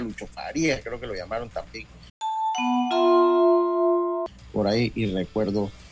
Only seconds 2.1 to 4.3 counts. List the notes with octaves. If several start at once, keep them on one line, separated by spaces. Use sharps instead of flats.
A5
B3 F#5
F4 E5 A#5 C6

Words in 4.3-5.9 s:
por ahí, y recuerdo